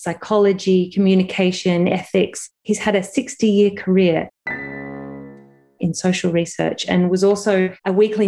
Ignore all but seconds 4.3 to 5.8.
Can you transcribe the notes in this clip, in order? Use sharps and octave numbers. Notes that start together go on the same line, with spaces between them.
C#2 A6 B6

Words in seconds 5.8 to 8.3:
in social research and was also a weekly